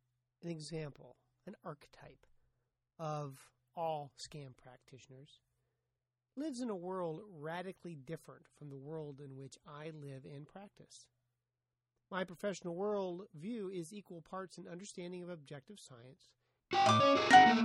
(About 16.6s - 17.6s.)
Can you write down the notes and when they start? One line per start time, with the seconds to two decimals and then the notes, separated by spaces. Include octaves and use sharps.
16.73 F#4 G5
16.86 A2 D#5 D6
17.00 C#4 C#5
17.15 F#4 G#4 A4
17.31 C4 D#4 G#4 A#4 F#5
17.46 A3 A#3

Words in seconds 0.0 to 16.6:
an example, an archetype of all scam practitioners, lives in a world radically different from the world in which I live and practice. My professional world view is equal parts an understanding of objective science